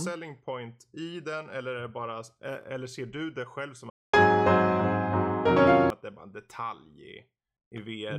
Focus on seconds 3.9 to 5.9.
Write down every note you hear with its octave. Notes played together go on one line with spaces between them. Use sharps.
G#2 F#3 C4 G#4 G#5
G#2 F#3 C4 C5
G#2 F#3 C4
G#2 F#3 C4
F2 C3 D#3 F#3 A#4
C#4 C#5
F4 F5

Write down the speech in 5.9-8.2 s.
att det är bara en detalj i, i VR?